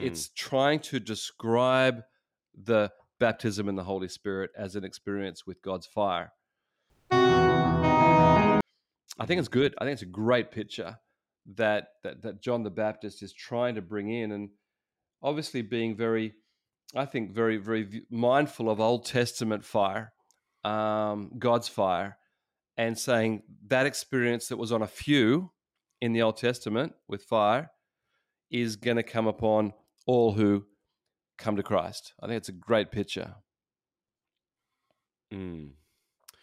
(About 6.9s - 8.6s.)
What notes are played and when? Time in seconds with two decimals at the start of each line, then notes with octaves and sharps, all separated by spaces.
7.11 C3 F#4
7.30 E2
7.47 E3
7.65 E2
7.83 C3 D#4
8.00 E3
8.18 E2
8.36 G#3